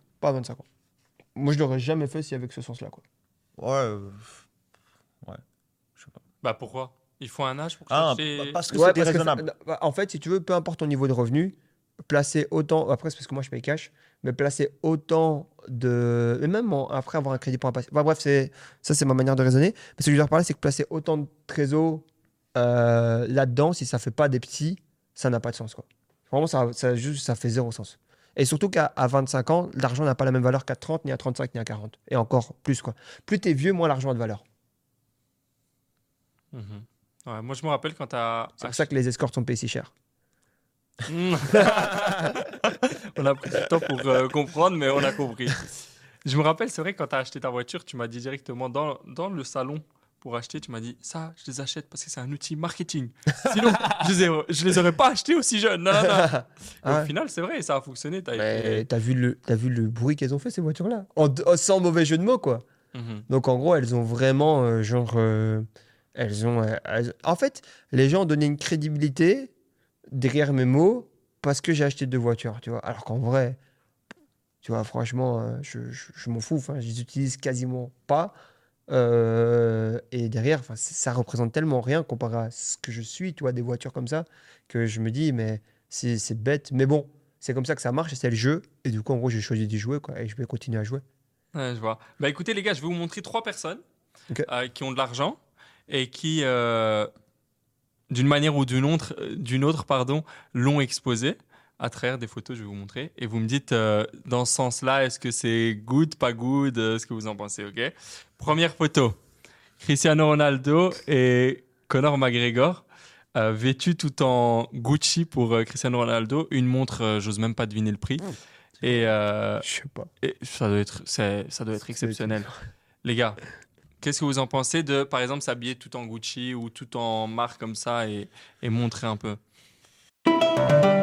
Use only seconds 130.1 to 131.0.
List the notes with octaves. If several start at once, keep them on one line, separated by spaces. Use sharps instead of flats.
E4
E5
C2
D3
G3